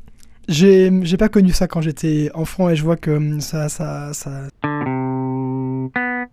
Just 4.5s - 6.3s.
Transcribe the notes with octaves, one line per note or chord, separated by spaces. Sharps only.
D3
B2
C3
B3